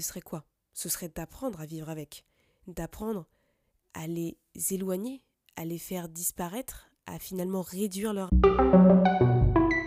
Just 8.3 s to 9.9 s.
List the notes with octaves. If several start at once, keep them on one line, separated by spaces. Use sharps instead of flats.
B1
G4
C4
F#3
G3
F#5
B2
G1
E4
B6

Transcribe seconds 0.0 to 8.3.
serait quoi? Ce serait d'apprendre à vivre avec, d'apprendre à les éloigner, à les faire disparaître, à finalement réduire leur